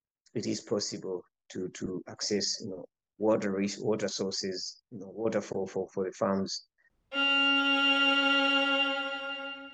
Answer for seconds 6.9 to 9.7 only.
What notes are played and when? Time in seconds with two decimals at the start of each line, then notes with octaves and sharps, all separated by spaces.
7.14 C#4 F6